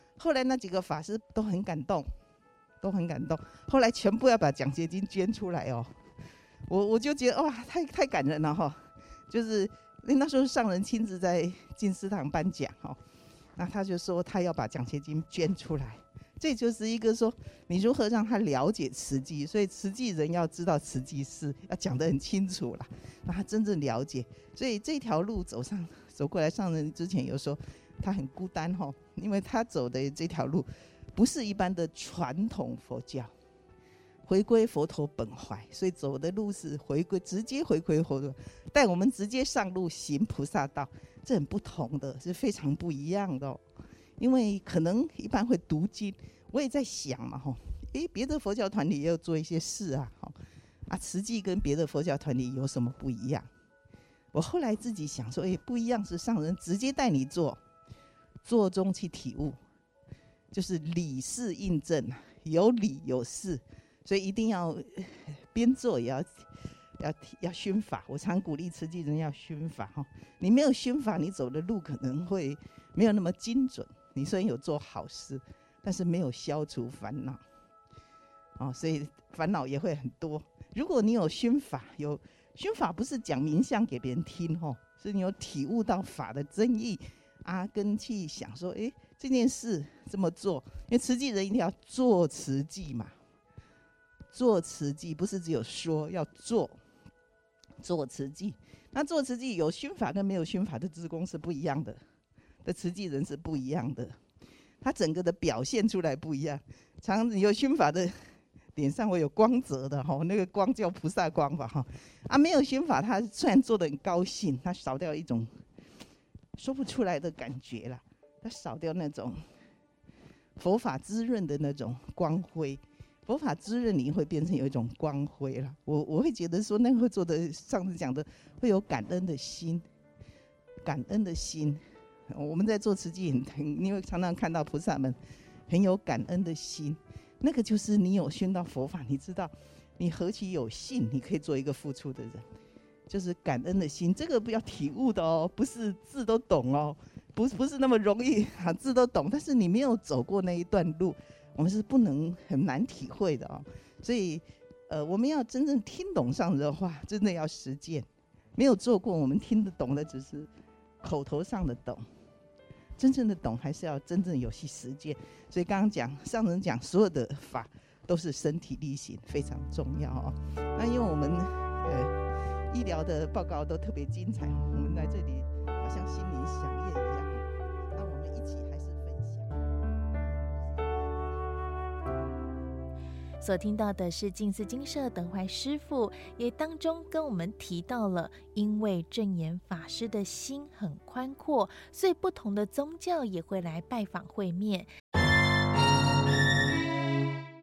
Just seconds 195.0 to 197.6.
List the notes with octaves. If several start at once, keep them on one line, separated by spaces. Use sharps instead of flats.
G1 C6 A6
C#3 A#5 F6
A6 A#6
E4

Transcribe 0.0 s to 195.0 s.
后来那几个法师都很感动，都很感动。后来全部要把奖学金捐出来哦。我我就觉得哇，太太感人了哈！就是那时候上人亲自在静思堂颁奖哈，那他就说他要把奖学金捐出来，这就是一个说你如何让他了解慈济，所以慈济人要知道慈济事，要讲得很清楚了，让他真正了解。所以这条路走上走过来，上人之前有说他很孤单哈，因为他走的这条路不是一般的传统佛教。回归佛陀本怀，所以走的路是回归，直接回归佛陀，带我们直接上路行菩萨道，这很不同的，是非常不一样的。因为可能一般会读经，我也在想嘛，吼，诶，别的佛教团体也有做一些事啊，吼，啊，慈济跟别的佛教团体有什么不一样？我后来自己想说，诶，不一样是上人直接带你做，做中去体悟，就是理事印证，有理有事。所以一定要边做也要要要熏法。我常鼓励慈济人要熏法哈。你没有熏法，你走的路可能会没有那么精准。你虽然有做好事，但是没有消除烦恼，哦，所以烦恼也会很多。如果你有熏法，有熏法不是讲名相给别人听哦，是你有体悟到法的真义啊，跟去想说，诶，这件事这么做，因为慈济人一定要做慈济嘛。做慈济不是只有说要做，做慈济。那做慈济有熏法跟没有熏法的职工是不一样的，的慈济人是不一样的，他整个的表现出来不一样。常有熏法的脸上会有光泽的哈，那个光叫菩萨光吧哈。啊，没有熏法，他虽然做的很高兴，他少掉一种说不出来的感觉了，他少掉那种佛法滋润的那种光辉。佛法滋润你会变成有一种光辉了，我我会觉得说那个会做的，上次讲的会有感恩的心，感恩的心。我们在做慈济很，你会常常看到菩萨们很有感恩的心，那个就是你有熏到佛法，你知道你何其有幸，你可以做一个付出的人，就是感恩的心，这个不要体悟的哦，不是字都懂哦，不不是那么容易啊，字都懂，但是你没有走过那一段路，我们是不能很难体会的哦。所以，呃，我们要真正听懂上人的话，真的要实践。没有做过，我们听得懂的只是口头上的懂，真正的懂还是要真正有去实践。所以刚刚讲上人讲所有的法都是身体力行，非常重要哦。那因为我们呃。医疗的报告都特别精彩，我们在这里好像所听到的是静思精舍德怀师傅，也当中跟我们提到了，因为正言法师的心很宽阔，所以不同的宗教也会来拜访会面，